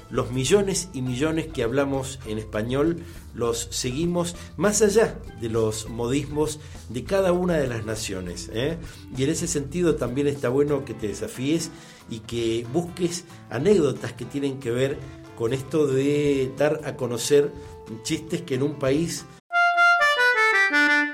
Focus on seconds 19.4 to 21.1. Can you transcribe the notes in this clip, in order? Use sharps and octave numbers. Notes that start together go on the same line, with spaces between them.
F5
F5
D5
B4
A4
G4
D4
D4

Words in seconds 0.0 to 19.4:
los millones y millones que hablamos en español los seguimos más allá de los modismos de cada una de las naciones. ¿eh? Y en ese sentido también está bueno que te desafíes y que busques anécdotas que tienen que ver con esto de dar a conocer chistes que en un país